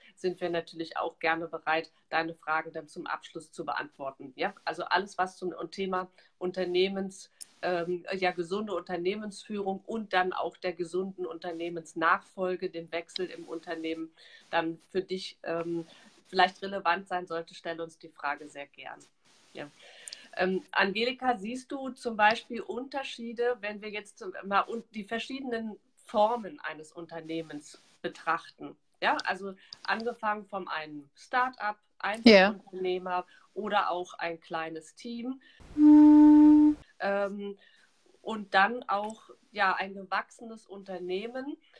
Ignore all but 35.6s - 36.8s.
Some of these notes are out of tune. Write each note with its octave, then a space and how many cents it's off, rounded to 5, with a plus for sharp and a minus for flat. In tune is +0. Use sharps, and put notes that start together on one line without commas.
D4 +40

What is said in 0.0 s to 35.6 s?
sind wir natürlich auch gerne bereit, deine Fragen dann zum Abschluss zu beantworten. Ja, also alles, was zum Thema Unternehmens, ähm, ja, gesunde Unternehmensführung und dann auch der gesunden Unternehmensnachfolge, dem Wechsel im Unternehmen dann für dich ähm, vielleicht relevant sein sollte, stelle uns die Frage sehr gern. Ja. Ähm, Angelika, siehst du zum Beispiel Unterschiede, wenn wir jetzt mal die verschiedenen Formen eines Unternehmens betrachten? Ja, also angefangen vom einen Start-up, Einzelunternehmer yeah. oder auch ein kleines Team.